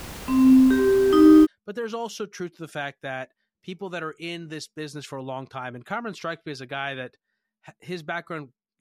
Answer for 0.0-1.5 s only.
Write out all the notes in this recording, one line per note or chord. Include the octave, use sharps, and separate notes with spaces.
C4
G4
D#4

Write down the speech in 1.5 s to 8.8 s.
But there's also truth to the fact that people that are in this business for a long time, and Kamran strikes me as a guy that his background